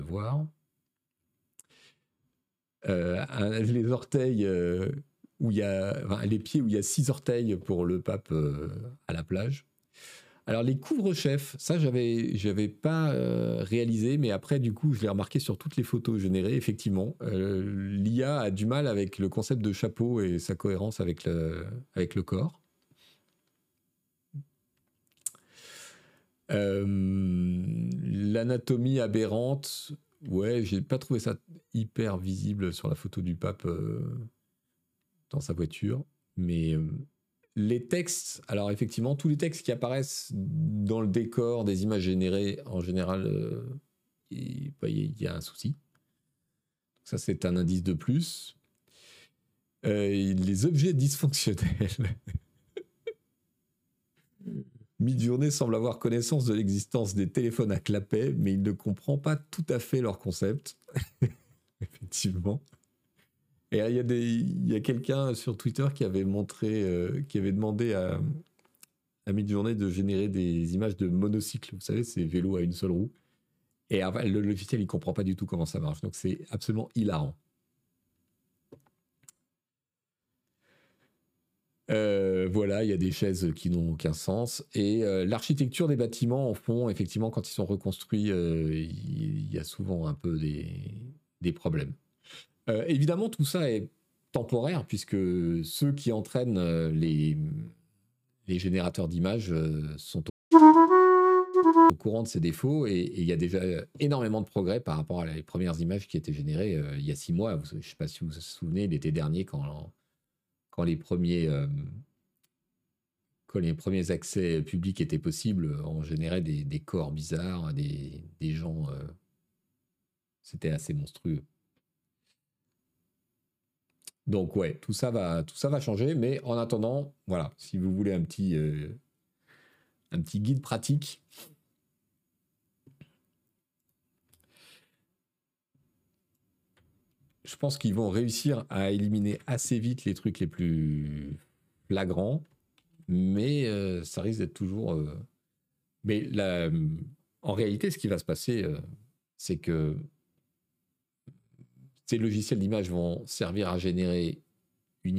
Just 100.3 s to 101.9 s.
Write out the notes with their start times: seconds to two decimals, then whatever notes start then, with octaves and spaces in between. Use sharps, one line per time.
100.52 E4
100.60 D#4
100.74 E4
100.89 F#4
101.54 F#4
101.64 E4
101.74 E4